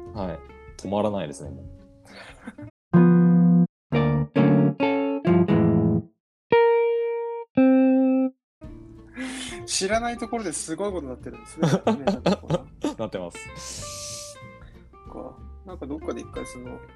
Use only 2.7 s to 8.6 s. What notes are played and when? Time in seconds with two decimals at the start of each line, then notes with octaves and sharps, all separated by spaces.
2.93 F3 B3
3.92 D2 A#3 A#4 D5
4.36 D3 D#3 F#3 A3 A#3 C#4
4.80 C#4 A4
5.25 G2 F3 E4
5.48 F2 A2 E3 G#3
6.52 A#4
7.57 C4